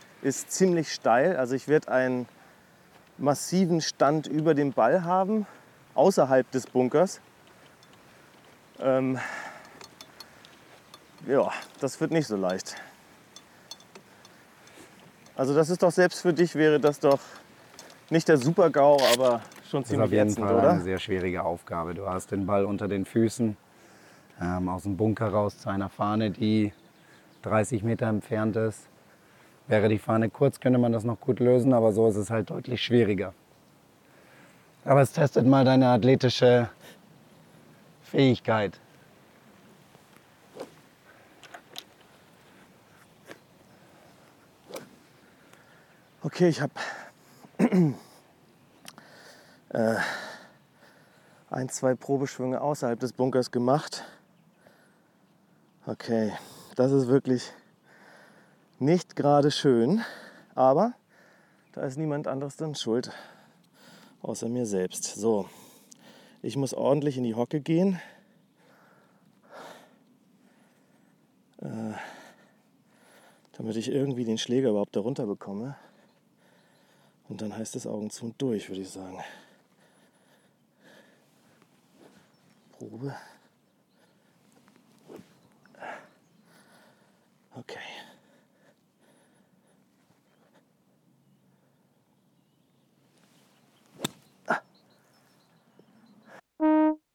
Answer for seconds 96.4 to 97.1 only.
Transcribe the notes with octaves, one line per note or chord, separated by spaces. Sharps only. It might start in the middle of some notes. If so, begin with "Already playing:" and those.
D#4